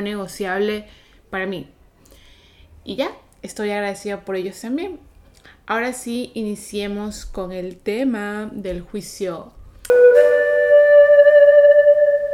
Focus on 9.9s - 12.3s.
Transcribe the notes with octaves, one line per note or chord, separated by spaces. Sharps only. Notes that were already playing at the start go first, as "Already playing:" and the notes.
Already playing: B4
D5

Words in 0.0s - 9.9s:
negociable para mí. Y ya, estoy agradecida por ellos también. Ahora sí, iniciemos con el tema del juicio.